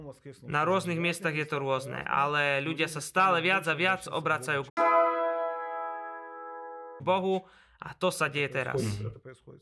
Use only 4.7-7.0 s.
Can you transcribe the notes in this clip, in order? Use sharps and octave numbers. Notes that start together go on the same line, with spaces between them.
E4 G#4 B4 E5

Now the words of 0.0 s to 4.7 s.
Na rôznych miestach je to rôzne, ale ľudia sa stále viac a viac obracajú k